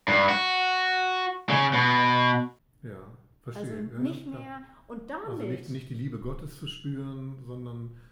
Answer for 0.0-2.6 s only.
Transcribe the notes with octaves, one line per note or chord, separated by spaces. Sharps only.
G2
F#4
C#3
B2